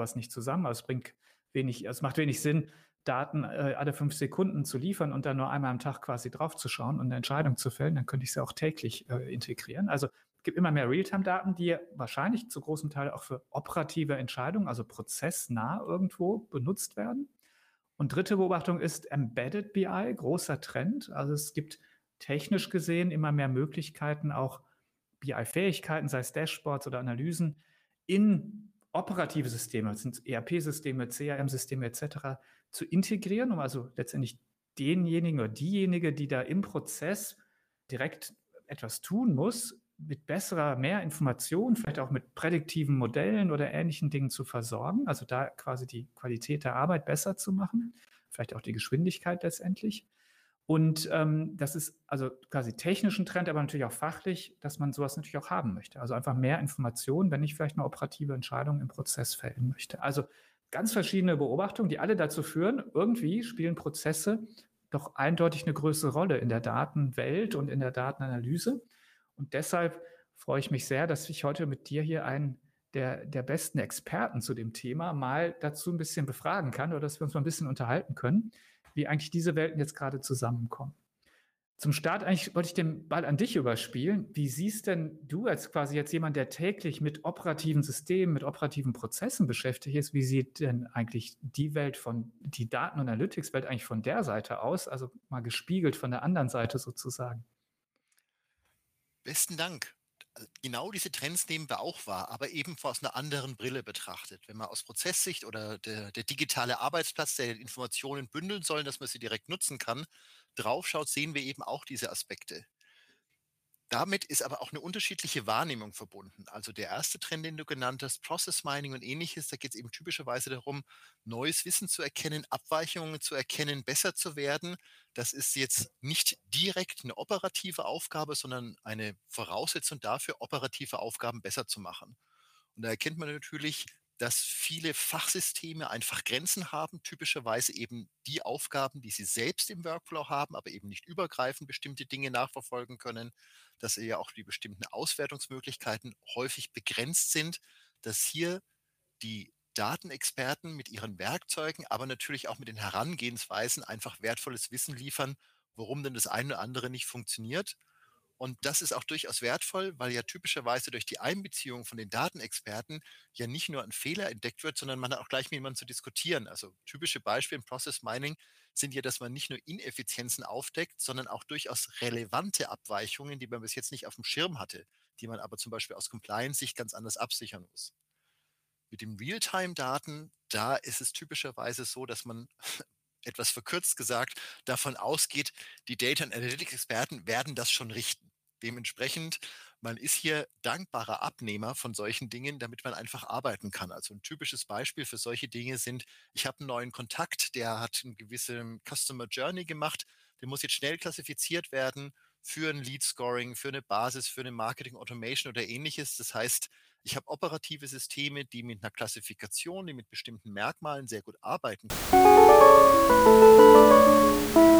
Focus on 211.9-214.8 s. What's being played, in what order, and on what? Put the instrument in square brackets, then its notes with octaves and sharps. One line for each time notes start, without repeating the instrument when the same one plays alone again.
[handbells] C#4 F#4 F#5
E4 G#4 G#5
A4 A5
G#4 D5 D6
C#4 C#5 C#6
C#4
E4
A3 B4 B5
A3 A4 A5
A3 A4 A5
D4 B4 B5
A3 D5 D6
A3 C#5 C#6
D4
G#4
A3
A3 E4 E5